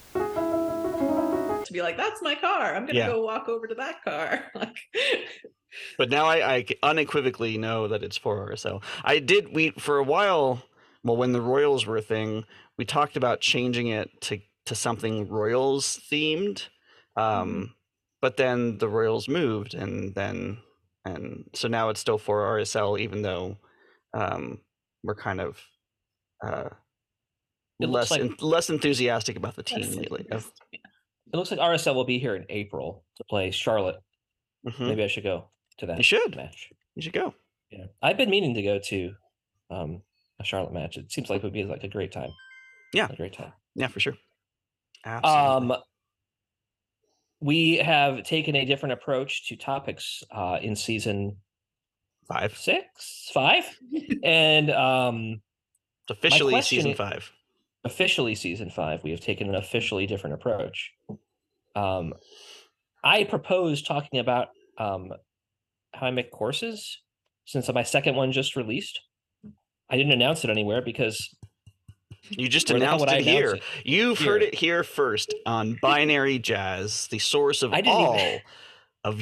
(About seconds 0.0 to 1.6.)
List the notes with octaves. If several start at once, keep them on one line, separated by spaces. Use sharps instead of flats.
F#4
G#4
E4
E4
E4
F#4
E4
C#4
D#4
E4
F#4
G#4